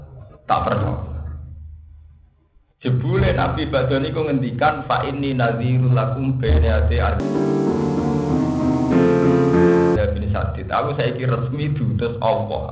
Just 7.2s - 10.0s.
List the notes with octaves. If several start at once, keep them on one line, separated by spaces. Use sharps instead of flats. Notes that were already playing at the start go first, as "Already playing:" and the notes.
Already playing: D3 G3 A#3 C#4 E4
D3 G3 A#3 C#4 E4
D#2 D3 F#3 A#3
D#2 D3 F#3 A#3
E2 C3 D#3
E2 C3 D#3
C#3 F3 A3 C4
C#3 F3 A3 C4
F2 C#3 F3 A3